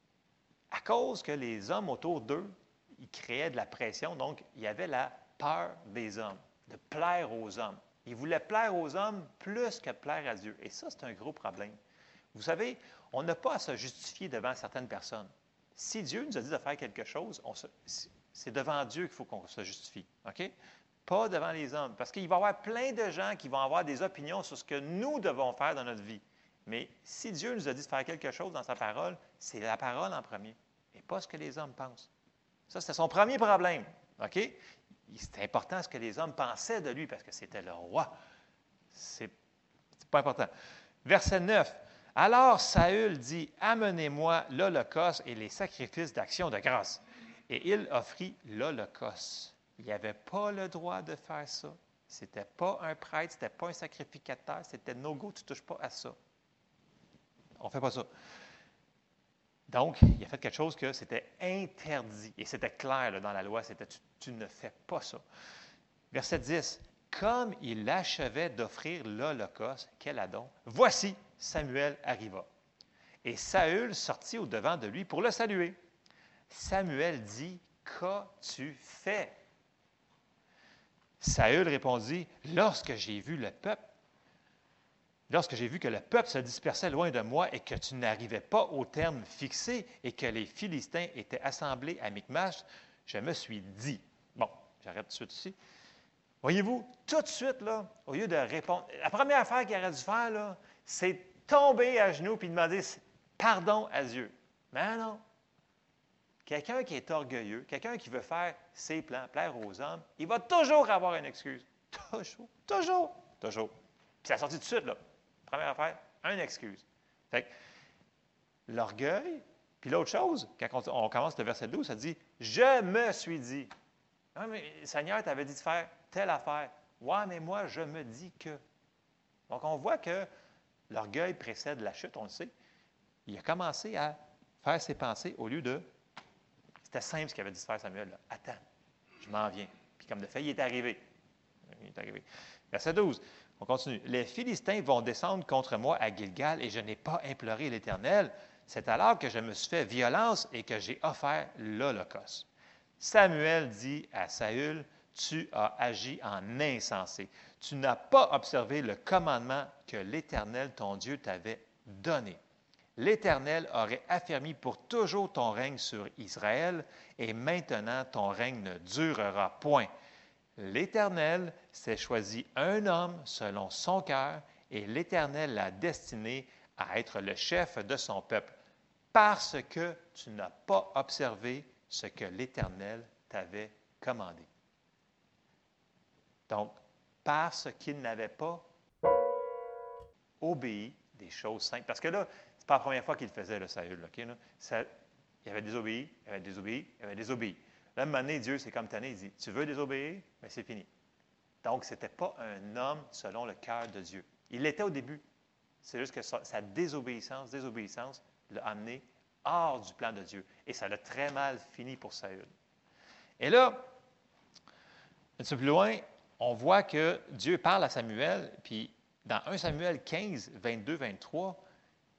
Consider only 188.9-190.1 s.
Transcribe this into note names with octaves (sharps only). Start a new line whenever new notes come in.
A#4 B4 C#5 F5 B5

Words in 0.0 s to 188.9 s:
à cause que les hommes autour d'eux, ils créaient de la pression, donc il y avait la peur des hommes, de plaire aux hommes. Ils voulaient plaire aux hommes plus que plaire à Dieu. Et ça, c'est un gros problème. Vous savez, on n'a pas à se justifier devant certaines personnes. Si Dieu nous a dit de faire quelque chose, c'est devant Dieu qu'il faut qu'on se justifie. OK? Pas devant les hommes. Parce qu'il va y avoir plein de gens qui vont avoir des opinions sur ce que nous devons faire dans notre vie. Mais si Dieu nous a dit de faire quelque chose dans sa parole, c'est la parole en premier et pas ce que les hommes pensent. Ça, c'était son premier problème. OK? C'est important ce que les hommes pensaient de lui parce que c'était le roi. C'est pas important. Verset 9. Alors Saül dit Amenez-moi l'Holocauste et les sacrifices d'action de grâce. Et il offrit l'Holocauste. Il n'avait pas le droit de faire ça. Ce n'était pas un prêtre, ce n'était pas un sacrificateur, c'était no go, tu ne touches pas à ça. On ne fait pas ça. Donc, il a fait quelque chose que c'était interdit. Et c'était clair dans la loi, c'était tu, ne fais pas ça. Verset 10. Comme il achevait d'offrir l'Holocauste, quel adon, voici, Samuel arriva. Et Saül sortit au-devant de lui pour le saluer. Samuel dit, Qu'as-tu fait? Saül répondit, Lorsque j'ai vu le peuple Lorsque j'ai vu que le peuple se dispersait loin de moi et que tu n'arrivais pas au terme fixé et que les Philistins étaient assemblés à Micmash, je me suis dit, bon, j'arrête tout de suite ici. Voyez-vous, tout de suite, là, au lieu de répondre, la première affaire qu'il aurait dû faire, c'est tomber à genoux et demander pardon à Dieu. Mais non. Quelqu'un qui est orgueilleux, quelqu'un qui veut faire ses plans, plaire aux hommes, il va toujours avoir une excuse. Toujours, toujours, toujours. Puis ça a sorti tout de suite, là. Première affaire, une excuse. Fait que, l'orgueil, puis l'autre chose, quand on, commence le verset 12, ça dit Je me suis dit. Mais Seigneur t'avais dit de faire telle affaire. Ouais, mais moi, je me dis que. Donc, on voit que l'orgueil précède la chute, on le sait. Il a commencé à faire ses pensées au lieu de. C'était simple ce qu'il avait dit faire Samuel. Attends, je m'en viens. Puis comme de fait, il est arrivé. Il est arrivé. Verset 12. On continue. Les Philistins vont descendre contre moi à Gilgal et je n'ai pas imploré l'Éternel. C'est alors que je me suis fait violence et que j'ai offert l'Holocauste. Samuel dit à Saül, tu as agi en insensé. Tu n'as pas observé le commandement que l'Éternel, ton Dieu, t'avait donné. L'Éternel aurait affermi pour toujours ton règne sur Israël, et maintenant ton règne ne durera point. L'Éternel s'est choisi un homme selon son cœur, et l'Éternel l'a destiné à être le chef de son peuple, parce que tu n'as pas observé ce que l'Éternel t'avait commandé. Donc, parce qu'il n'avait pas